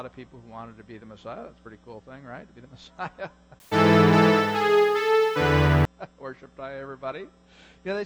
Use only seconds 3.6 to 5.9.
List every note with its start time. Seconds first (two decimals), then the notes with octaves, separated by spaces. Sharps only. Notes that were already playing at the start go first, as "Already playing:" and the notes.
3.71 G#2 E3 A4
4.12 A4
4.54 G#4
4.95 A4
5.35 E2 D3 B4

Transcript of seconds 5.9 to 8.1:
Worshipped by everybody. You know, they